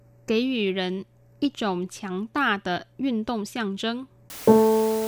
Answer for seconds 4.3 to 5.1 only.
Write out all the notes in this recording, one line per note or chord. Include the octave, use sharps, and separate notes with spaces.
A3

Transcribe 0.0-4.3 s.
给予人一种强大的运动象征。